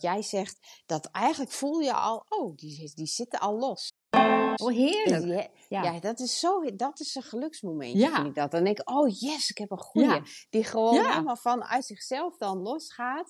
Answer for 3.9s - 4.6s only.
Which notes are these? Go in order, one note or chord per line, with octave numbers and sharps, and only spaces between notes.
A3 C4